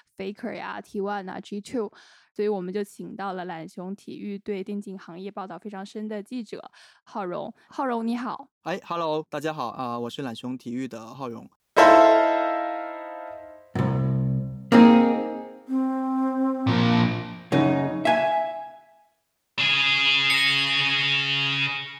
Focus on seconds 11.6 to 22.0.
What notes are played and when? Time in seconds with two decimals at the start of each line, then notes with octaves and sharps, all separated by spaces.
11.76 D#4 E4 A4 C5 E5 F5
13.75 C2 F#2
14.72 A#3 C4 D#4 G#4
15.67 C4
16.67 A#2 F3
17.52 F#2 C#3 D#4
18.05 E5 G#5
19.59 C#3 G#4
20.30 A#6 C#7